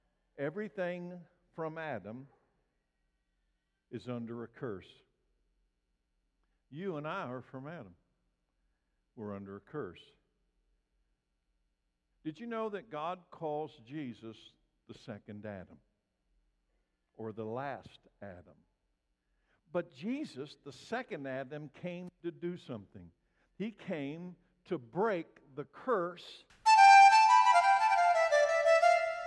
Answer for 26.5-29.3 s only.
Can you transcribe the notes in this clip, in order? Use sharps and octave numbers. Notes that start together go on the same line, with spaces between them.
A5
G5
A5
B5
B5
F5
G5
A5
G5
F5
E5
D5
E5
E5
F5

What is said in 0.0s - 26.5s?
everything from Adam is under a curse. You and I are from Adam. We're under a curse. Did you know that God calls Jesus the second Adam or the last Adam? But Jesus, the second Adam, came to do something. He came to break the curse